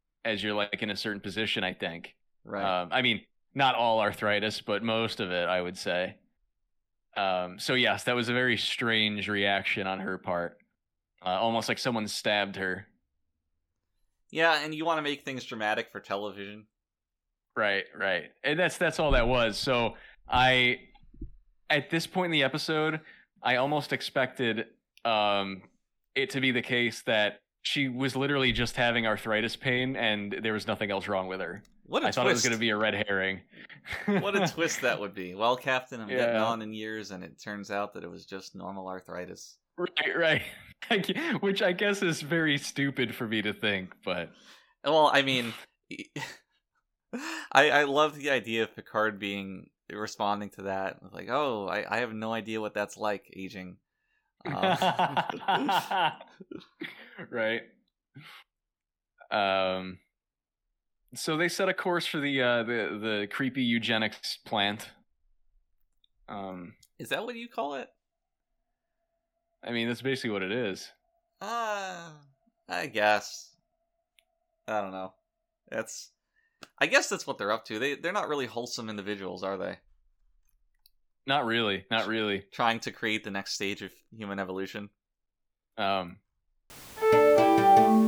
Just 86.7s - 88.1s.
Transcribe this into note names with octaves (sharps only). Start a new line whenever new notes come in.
A4
D4
E4 G4
G3
A3